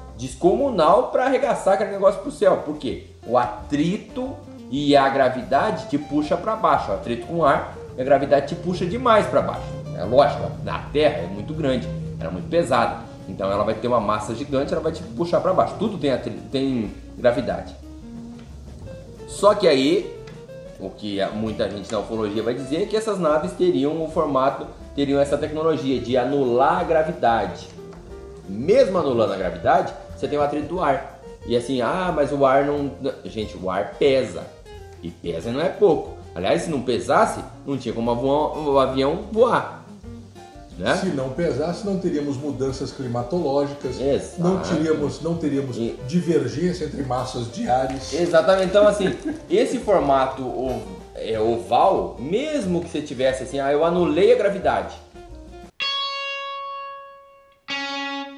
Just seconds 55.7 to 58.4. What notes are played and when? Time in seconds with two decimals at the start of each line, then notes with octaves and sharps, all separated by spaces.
55.82 C#5
57.70 C#4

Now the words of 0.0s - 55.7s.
descomunal para arregaçar aquele negócio pro céu. Por quê? O atrito e a gravidade te puxa para baixo. O atrito com o ar a gravidade te puxa demais para baixo. É lógico, na Terra é muito grande, ela é muito pesada. Então ela vai ter uma massa gigante, ela vai te puxar para baixo. Tudo tem, tem gravidade. Só que aí o que muita gente na ufologia vai dizer é que essas naves teriam o formato, teriam essa tecnologia de anular a gravidade. Mesmo anulando a gravidade, você tem o atrito do ar. E assim, ah, mas o ar não. Gente, o ar pesa. E pesa não é pouco. Aliás, se não pesasse, não tinha como o avião voar. Né? Se não pesasse, não teríamos mudanças climatológicas, Exato. não teríamos, não teríamos e... divergência entre massas diárias. Exatamente. Então, assim, esse formato é, oval, mesmo que você tivesse assim, ah, eu anulei a gravidade.